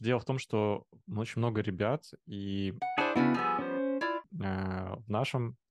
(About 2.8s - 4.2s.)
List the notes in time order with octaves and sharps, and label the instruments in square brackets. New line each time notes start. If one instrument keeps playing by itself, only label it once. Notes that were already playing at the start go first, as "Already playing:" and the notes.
[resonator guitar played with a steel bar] F#5
[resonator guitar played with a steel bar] D4 E4 C5 [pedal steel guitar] G#4 F#5 A5
[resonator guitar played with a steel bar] C#3 D4 F#4 [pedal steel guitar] B3 E4
[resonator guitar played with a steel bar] F3 G3 B3 [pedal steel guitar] G#4 G#5 E6
[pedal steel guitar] C#4 C5
[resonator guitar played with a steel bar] E4 F4 D5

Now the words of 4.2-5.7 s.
в нашем